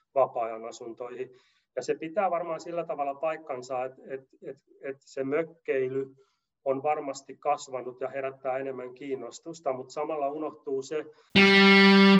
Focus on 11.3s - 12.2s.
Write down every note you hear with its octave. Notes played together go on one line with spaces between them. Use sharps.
G3